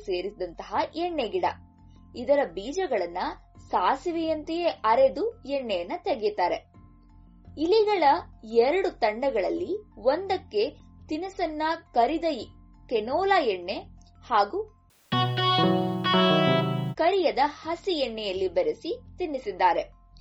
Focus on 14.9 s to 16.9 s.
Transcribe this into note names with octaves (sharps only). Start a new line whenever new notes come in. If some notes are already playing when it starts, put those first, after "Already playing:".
B2 F#4
F#4
E3
F#3
F#4
F#3 E4
D#3
C3